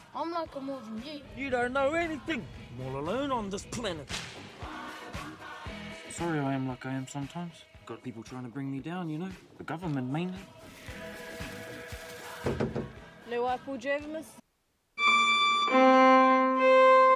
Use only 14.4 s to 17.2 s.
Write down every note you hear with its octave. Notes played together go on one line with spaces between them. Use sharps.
D6
C4
C5